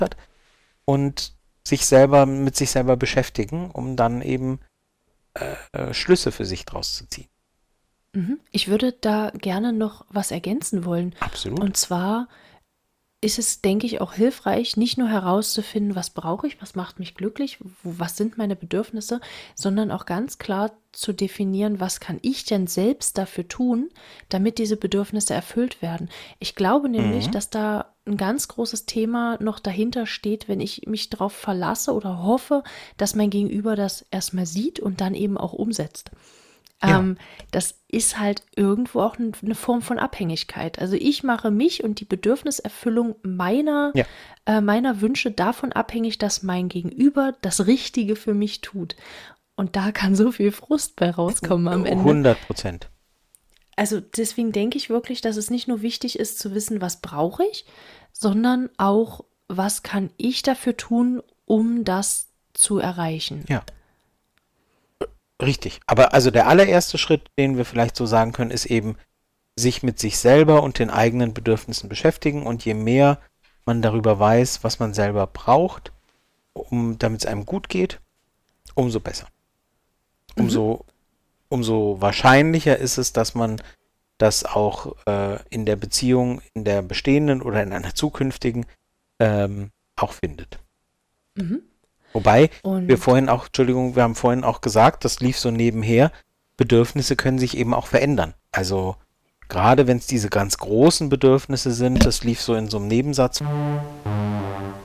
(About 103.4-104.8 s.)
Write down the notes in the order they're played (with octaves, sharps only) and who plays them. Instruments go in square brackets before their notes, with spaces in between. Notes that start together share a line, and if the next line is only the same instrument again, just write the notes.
[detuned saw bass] D3
G#2
G2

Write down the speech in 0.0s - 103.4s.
hat. Und sich selber mit sich selber beschäftigen, um dann eben äh, äh, Schlüsse für sich draus zu ziehen. Mhm. Ich würde da gerne noch was ergänzen wollen. Absolut. Und zwar ist es, denke ich, auch hilfreich, nicht nur herauszufinden, was brauche ich, was macht mich glücklich, was sind meine Bedürfnisse, sondern auch ganz klar zu definieren, was kann ich denn selbst dafür tun, damit diese Bedürfnisse erfüllt werden. Ich glaube nämlich, mhm. dass da ein ganz großes Thema noch dahinter steht, wenn ich mich darauf verlasse oder hoffe, dass mein Gegenüber das erstmal sieht und dann eben auch umsetzt. Ja. Ähm, das ist halt irgendwo auch eine Form von Abhängigkeit. Also ich mache mich und die Bedürfniserfüllung meiner, ja. äh, meiner Wünsche davon abhängig, dass mein Gegenüber das Richtige für mich tut. Und da kann so viel Frust bei rauskommen am Ende. 100 Prozent. Also deswegen denke ich wirklich, dass es nicht nur wichtig ist zu wissen, was brauche ich, sondern auch, was kann ich dafür tun, um das zu erreichen. Ja. Richtig. Aber also der allererste Schritt, den wir vielleicht so sagen können, ist eben sich mit sich selber und den eigenen Bedürfnissen beschäftigen. Und je mehr man darüber weiß, was man selber braucht, um, damit es einem gut geht, umso besser. Umso, umso wahrscheinlicher ist es, dass man das auch äh, in der Beziehung, in der bestehenden oder in einer zukünftigen ähm, auch findet. Mhm. Wobei und wir vorhin auch, Entschuldigung, wir haben vorhin auch gesagt, das lief so nebenher, Bedürfnisse können sich eben auch verändern. Also gerade wenn es diese ganz großen Bedürfnisse sind, das lief so in so einem Nebensatz